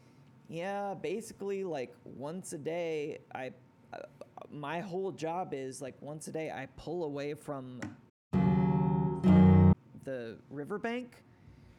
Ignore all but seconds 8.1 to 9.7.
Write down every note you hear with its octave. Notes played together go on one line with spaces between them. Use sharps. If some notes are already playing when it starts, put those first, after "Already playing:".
D#2 C#3 F#3
F#2 D#3 F#3